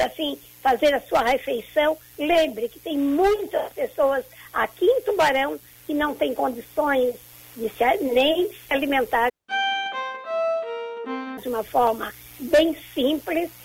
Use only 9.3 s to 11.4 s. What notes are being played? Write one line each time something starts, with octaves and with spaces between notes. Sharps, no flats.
G5
C5
E5
A#4
C4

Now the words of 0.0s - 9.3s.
assim, fazer a sua refeição. Lembre que tem muitas pessoas aqui em Tubarão que não têm condições de se, nem se alimentar